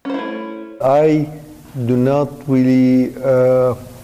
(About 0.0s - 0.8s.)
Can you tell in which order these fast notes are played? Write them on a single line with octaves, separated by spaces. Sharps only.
C#4 C5 E4 A3